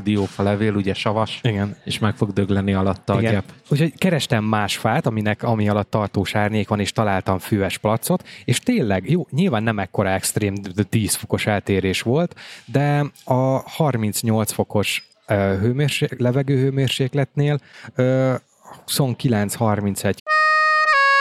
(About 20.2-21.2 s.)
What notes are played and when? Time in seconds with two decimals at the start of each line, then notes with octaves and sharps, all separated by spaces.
20.29 D#5
20.86 D#5
20.93 C#5